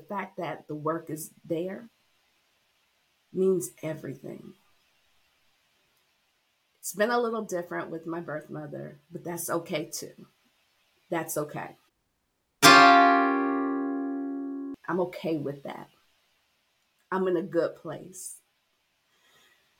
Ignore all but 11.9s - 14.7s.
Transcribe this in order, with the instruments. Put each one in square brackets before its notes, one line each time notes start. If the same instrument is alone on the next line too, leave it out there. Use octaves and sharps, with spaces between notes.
[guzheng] C#4 F4 G4 A4 A#4